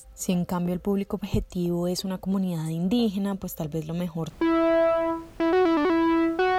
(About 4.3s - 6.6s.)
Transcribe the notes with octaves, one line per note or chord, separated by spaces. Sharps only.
E4
E4
F#4
E4
D4
F#4
E4
F#4